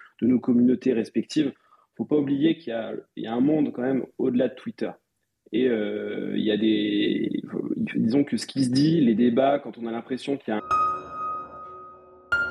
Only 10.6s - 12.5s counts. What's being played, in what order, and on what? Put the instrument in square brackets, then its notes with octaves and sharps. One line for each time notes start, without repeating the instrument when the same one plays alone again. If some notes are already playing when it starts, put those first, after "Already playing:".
Already playing: [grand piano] D#6
D#6
F6